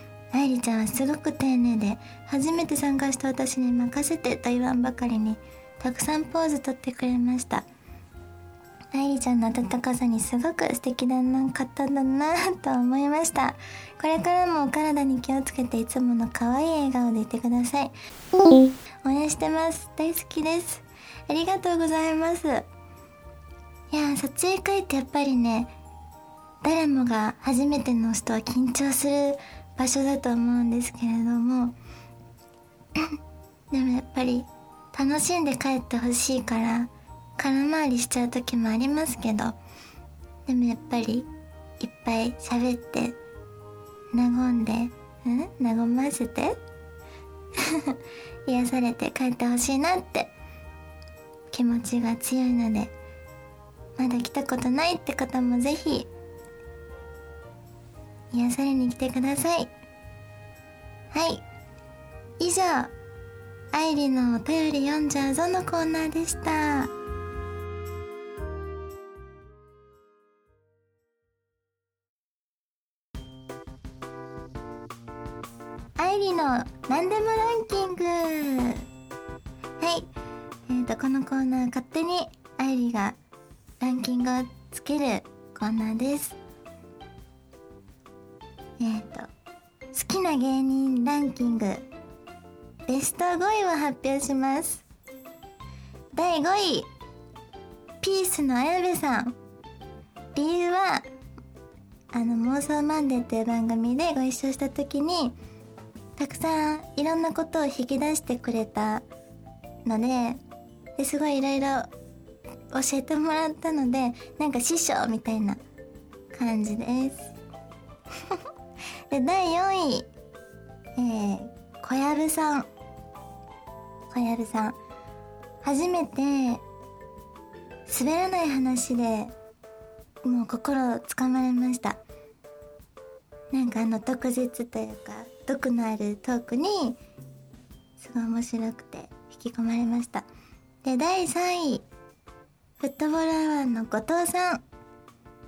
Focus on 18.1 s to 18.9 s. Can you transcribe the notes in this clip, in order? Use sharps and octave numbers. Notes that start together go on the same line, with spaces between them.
F#4
G4
E4
C4